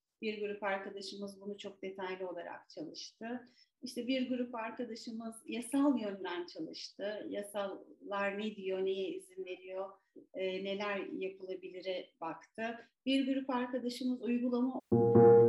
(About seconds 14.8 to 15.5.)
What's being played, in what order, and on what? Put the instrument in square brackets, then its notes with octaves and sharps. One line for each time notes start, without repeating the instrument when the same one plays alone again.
[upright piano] A#2
A#2